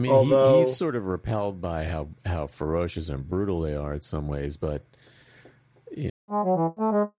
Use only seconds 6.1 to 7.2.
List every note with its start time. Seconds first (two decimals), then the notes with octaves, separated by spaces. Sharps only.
6.31 G#3
6.44 F#3
6.55 E3
6.79 A3
6.92 G#3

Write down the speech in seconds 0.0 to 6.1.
mean, Although- he, he's sort of repelled by how, how ferocious and brutal they are in some ways, but, you